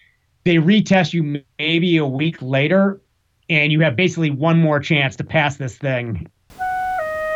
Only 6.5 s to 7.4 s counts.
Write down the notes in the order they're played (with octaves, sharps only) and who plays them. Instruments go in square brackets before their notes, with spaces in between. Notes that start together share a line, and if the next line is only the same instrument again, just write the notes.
[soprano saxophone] F#5
D#5